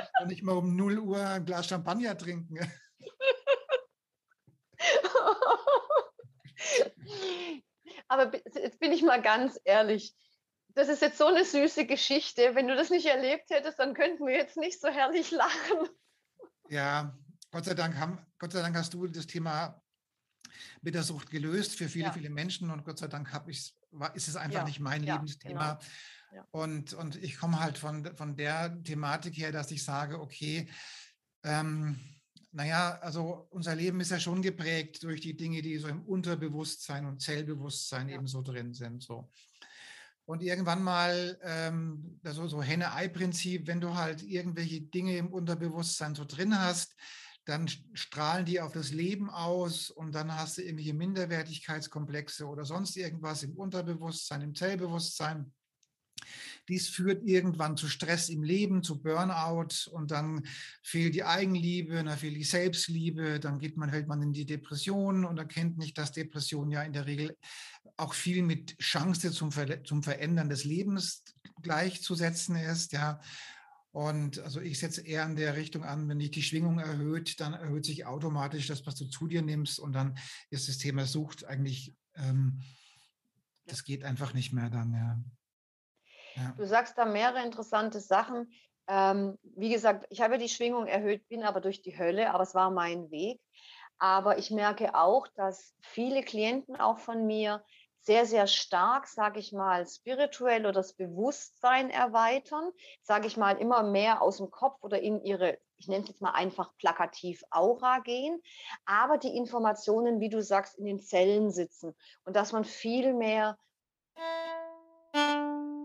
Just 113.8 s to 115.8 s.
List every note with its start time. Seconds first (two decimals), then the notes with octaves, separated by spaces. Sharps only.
114.18 E4
115.15 D4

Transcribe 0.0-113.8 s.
nicht mal um 0 Uhr ein Glas Champagner trinken. Aber jetzt bin ich mal ganz ehrlich. Das ist jetzt so eine süße Geschichte. Wenn du das nicht erlebt hättest, dann könnten wir jetzt nicht so herrlich lachen. Ja, Gott sei Dank, haben, Gott sei Dank hast du das Thema Bittersucht gelöst für viele, ja. viele Menschen und Gott sei Dank habe ich, ist es einfach ja. nicht mein ja, Lebensthema. Genau. Und, und ich komme halt von, von der Thematik her, dass ich sage, okay, ähm, naja, also unser Leben ist ja schon geprägt durch die Dinge, die so im Unterbewusstsein und Zellbewusstsein eben so drin sind. So. Und irgendwann mal, ähm, so, so Henne-Ei-Prinzip, wenn du halt irgendwelche Dinge im Unterbewusstsein so drin hast, dann strahlen die auf das Leben aus und dann hast du irgendwelche Minderwertigkeitskomplexe oder sonst irgendwas im Unterbewusstsein, im Zellbewusstsein. Dies führt irgendwann zu Stress im Leben, zu Burnout und dann fehlt die Eigenliebe, dann fehlt die Selbstliebe, dann geht man, fällt man in die Depression und erkennt nicht, dass Depression ja in der Regel auch viel mit Chance zum, Ver zum Verändern des Lebens gleichzusetzen ist, ja. Und also ich setze eher in der Richtung an, wenn dich die Schwingung erhöht, dann erhöht sich automatisch das, was du zu dir nimmst und dann ist das Thema Sucht eigentlich, ähm, das geht einfach nicht mehr dann, ja. Ja. Du sagst da mehrere interessante Sachen. Ähm, wie gesagt, ich habe die Schwingung erhöht, bin aber durch die Hölle, aber es war mein Weg. Aber ich merke auch, dass viele Klienten auch von mir sehr, sehr stark, sage ich mal, spirituell oder das Bewusstsein erweitern, sage ich mal, immer mehr aus dem Kopf oder in ihre, ich nenne es jetzt mal einfach plakativ Aura gehen, aber die Informationen, wie du sagst, in den Zellen sitzen und dass man viel mehr